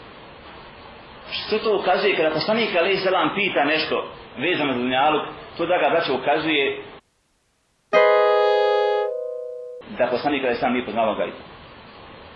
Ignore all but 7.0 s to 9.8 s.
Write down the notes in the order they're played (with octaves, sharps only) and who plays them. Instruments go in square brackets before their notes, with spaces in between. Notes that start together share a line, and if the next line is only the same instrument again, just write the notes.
[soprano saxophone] G#4 [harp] B4 C5 D#5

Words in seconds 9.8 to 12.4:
da poslanik alejhi selam nije poznavao gaib